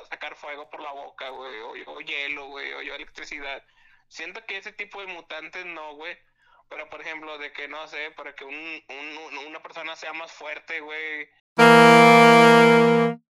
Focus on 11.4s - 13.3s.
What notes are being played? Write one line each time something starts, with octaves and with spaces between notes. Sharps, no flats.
E3 A#3